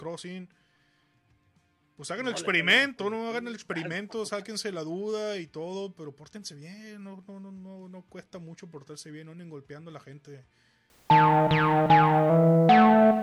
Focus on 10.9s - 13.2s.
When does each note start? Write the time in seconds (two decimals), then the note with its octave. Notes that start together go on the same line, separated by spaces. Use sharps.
11.10 D#3 A5
11.51 D#3
11.90 D#3 G#5
12.30 E3
12.69 A3 F#5